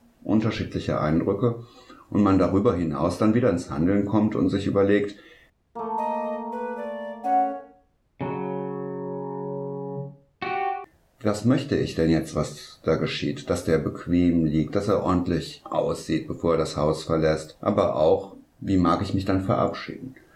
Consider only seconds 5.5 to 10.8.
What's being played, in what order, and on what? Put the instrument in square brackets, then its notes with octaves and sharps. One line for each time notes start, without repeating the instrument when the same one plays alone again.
[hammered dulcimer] A3 A#3
[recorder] D#5
B4
D5
[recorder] C#4 [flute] F#5
[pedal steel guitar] C#3 F#3
F#4 G4